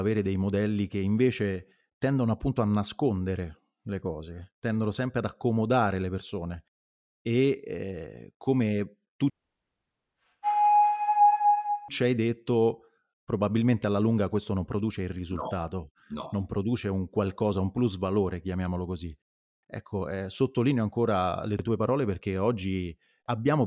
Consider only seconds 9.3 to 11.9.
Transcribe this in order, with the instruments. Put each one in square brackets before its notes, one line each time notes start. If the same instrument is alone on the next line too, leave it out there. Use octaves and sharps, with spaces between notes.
[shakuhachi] G#5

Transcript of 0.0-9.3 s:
avere dei modelli che invece tendono appunto a nascondere le cose, tendono sempre ad accomodare le persone e eh, come tu